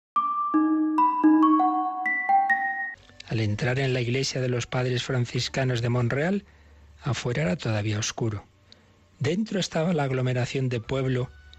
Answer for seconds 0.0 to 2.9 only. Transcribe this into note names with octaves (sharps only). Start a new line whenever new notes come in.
D6
D#4
B5
D#4
C#6
F#5
B6
G5
A#6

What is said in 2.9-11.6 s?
Al entrar en la iglesia de los padres franciscanos de Monreal, afuera era todavía oscuro. Dentro estaba la aglomeración de pueblo